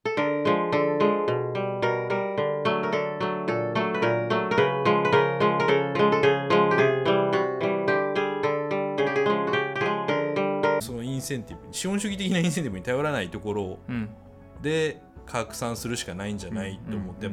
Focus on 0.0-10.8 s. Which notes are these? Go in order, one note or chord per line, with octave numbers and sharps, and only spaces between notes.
A4
D3 A#4
F3 G#3
D3 A4
F3 G#3
B2
G3
B2 A#4
G3 A#4
D3
F#3 A3
A#4
D3 A4
F#3 A3
A#2 A4
F#3 A3 A4
B4
A#2 A#4
F#3 A3
A#4
C#3 B4
F3 G#3
B4
C#3 A#4
F3 G#3
A#4
C#3 A4
F3 G#3
A4
C#3 G#4
F3 G#3
G4
C3 G#4
E3 G3
C3 F#4
E3 G3
D3 G4
G3 G#4
D3 A4
G3
C#3 G#4
G4
G#4
F3 G#3
F#4
C#3 G4
G4
F3 G#3 G#4
D3 A#4
G3
D3 A#4